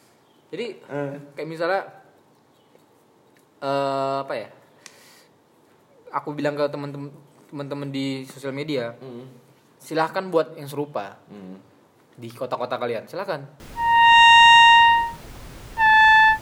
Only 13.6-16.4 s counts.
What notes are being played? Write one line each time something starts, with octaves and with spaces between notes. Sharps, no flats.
A#5
A5